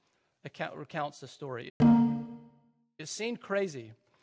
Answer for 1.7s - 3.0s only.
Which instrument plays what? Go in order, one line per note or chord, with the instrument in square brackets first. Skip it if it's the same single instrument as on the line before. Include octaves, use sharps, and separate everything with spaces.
[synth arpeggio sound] D3 A#3